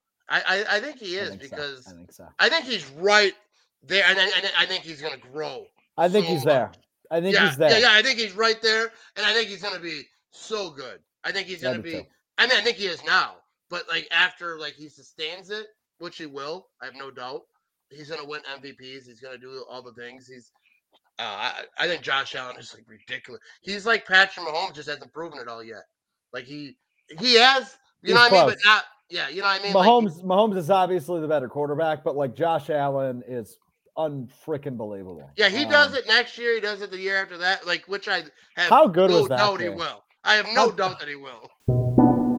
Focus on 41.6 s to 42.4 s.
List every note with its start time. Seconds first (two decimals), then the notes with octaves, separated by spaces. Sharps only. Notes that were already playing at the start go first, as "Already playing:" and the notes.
41.68 B2
41.98 B3 D4